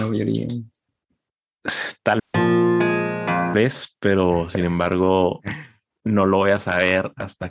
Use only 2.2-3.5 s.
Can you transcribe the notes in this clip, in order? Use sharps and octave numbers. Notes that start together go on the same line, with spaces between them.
A#2 F3
G#3
F2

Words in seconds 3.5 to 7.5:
vez, pero sin embargo, no lo voy a saber hasta